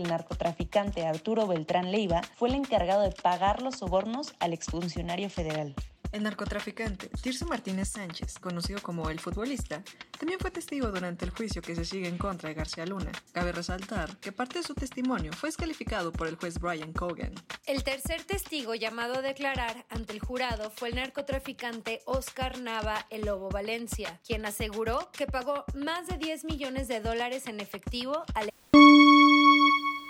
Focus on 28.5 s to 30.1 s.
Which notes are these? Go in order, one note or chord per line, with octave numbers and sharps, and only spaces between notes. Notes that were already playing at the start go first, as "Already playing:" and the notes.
D4 C#6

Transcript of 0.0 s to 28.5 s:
el narcotraficante Arturo Beltrán Leiva fue el encargado de pagar los sobornos al exfuncionario federal. El narcotraficante Tirso Martínez Sánchez, conocido como el futbolista, también fue testigo durante el juicio que se sigue en contra de García Luna. Cabe resaltar que parte de su testimonio fue descalificado por el juez Brian Cogan. El tercer testigo llamado a declarar ante el jurado fue el narcotraficante Oscar Nava El Lobo Valencia, quien aseguró que pagó más de 10 millones de dólares en efectivo al